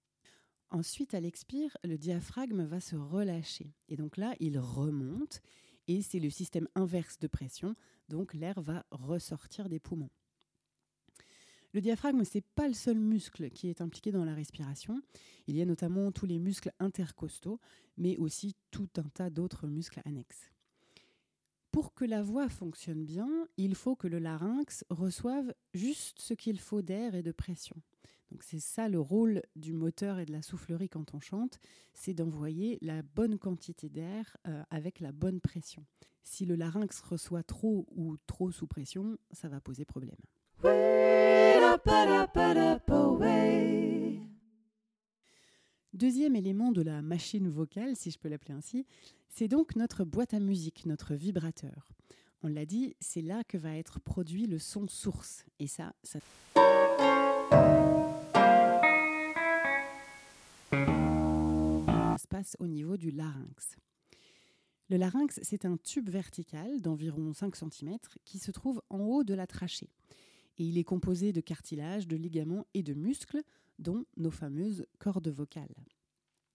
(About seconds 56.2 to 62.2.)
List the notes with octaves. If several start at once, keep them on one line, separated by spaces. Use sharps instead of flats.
G3 E4 A#4 C#5 B5
C#4 A4 C5 C#5
G1 D#2 C3 D#4 D5 E5
F3 G3 G#3 A#3 C4 G4 F5
D#4
E4
C#4
C#3
D#2
A1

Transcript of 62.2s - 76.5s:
se passe au niveau du larynx. Le larynx, c'est un tube vertical d'environ 5 cm qui se trouve en haut de la trachée. Et il est composé de cartilage, de ligaments et de muscles, dont nos fameuses cordes vocales.